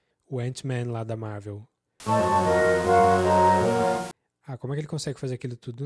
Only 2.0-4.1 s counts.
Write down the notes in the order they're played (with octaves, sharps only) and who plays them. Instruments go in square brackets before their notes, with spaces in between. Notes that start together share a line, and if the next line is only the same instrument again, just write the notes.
[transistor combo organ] A2 [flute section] C5 D#5 A5 C#6
[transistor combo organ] F#2
F#2
[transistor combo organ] F2 [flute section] F#4 A#4 D#5
[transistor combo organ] F2
[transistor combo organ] F#2 [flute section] F#4 A#4 F5 C6
[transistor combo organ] F#2
[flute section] A4 C5 D#5 A#5
[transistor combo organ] A#2 [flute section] A#4 C#5 F#5
[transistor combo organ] F3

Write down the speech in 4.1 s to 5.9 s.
Ah, como é que ele consegue fazer aquilo tudo?